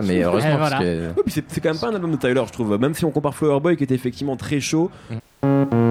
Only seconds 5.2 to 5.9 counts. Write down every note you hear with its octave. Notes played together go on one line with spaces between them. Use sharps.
C#3
A#2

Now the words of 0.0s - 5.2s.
Mais heureusement, parce que. Ouais, puis c'est, c'est quand même pas un album de Tyler, je trouve. Même si on compare Flower Boy, qui était effectivement très chaud, Mhm.